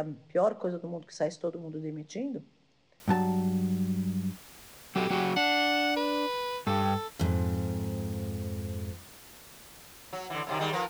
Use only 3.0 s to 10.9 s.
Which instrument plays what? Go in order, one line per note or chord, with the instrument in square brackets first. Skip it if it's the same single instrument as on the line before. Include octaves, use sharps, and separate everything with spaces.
[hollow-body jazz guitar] G2 F#3 A5
[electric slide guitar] F#3 F#4 A4 [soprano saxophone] G4
[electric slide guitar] F#3 F#4 G#4
[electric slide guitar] D4 [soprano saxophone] F#5
[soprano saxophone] B4
[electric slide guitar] G2 G4 [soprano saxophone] A4
[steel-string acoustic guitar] F2 G#2
[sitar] F#3
D3 E3
F#2 C3 D#3
D#3 G3 G#3
F3 A#4 B4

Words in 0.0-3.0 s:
a pior coisa do mundo que saísse todo mundo demitindo,